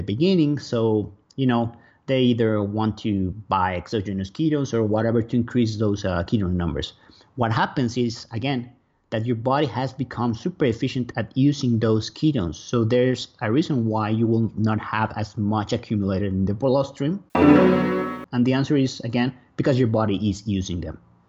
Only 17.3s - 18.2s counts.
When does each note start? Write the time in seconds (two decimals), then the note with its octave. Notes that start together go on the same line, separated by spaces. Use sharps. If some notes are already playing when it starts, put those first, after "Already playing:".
17.35 F2
17.42 D3
17.49 B3
17.56 F#3